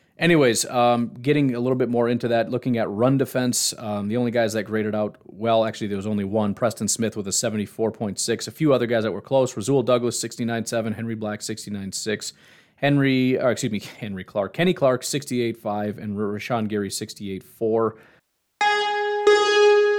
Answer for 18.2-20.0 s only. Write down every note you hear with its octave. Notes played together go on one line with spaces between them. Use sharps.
G#4
G#4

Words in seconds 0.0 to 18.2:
Anyways, um, getting a little bit more into that, looking at run defense, um, the only guys that graded out well, actually, there was only one Preston Smith with a 74.6. A few other guys that were close Rasul Douglas, 69.7, Henry Black, 69.6. Henry, or excuse me, Henry Clark, Kenny Clark, 68.5, and Rashan Gary, 68.4.